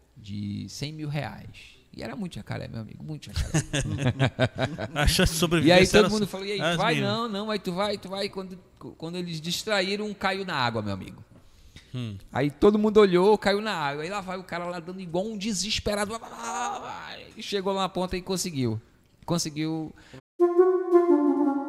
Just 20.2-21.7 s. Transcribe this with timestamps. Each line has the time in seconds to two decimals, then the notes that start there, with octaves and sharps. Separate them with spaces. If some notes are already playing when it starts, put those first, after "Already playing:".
20.40 F4
20.57 F#4
20.92 F4
21.09 D4
21.27 C#4
21.37 D4
21.44 C#4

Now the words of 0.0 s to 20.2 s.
De 100 mil reais. E era muito jacaré, meu amigo, muito jacaré. A chance de E aí todo mundo falou, e aí, vai? minhas. Não, não, aí tu vai, tu vai. Quando, quando eles distraíram, um caiu na água, meu amigo. Hum. Aí todo mundo olhou, caiu na água. Aí lá vai o cara lá dando igual um desesperado. E chegou lá na ponta e conseguiu. Conseguiu,